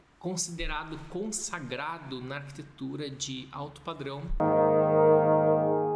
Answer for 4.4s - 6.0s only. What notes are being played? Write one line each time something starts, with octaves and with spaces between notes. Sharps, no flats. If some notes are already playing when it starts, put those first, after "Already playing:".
Already playing: G#2 D#3 A#3
A#4
A#4
G#4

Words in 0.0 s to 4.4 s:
considerado consagrado na arquitetura de alto padrão,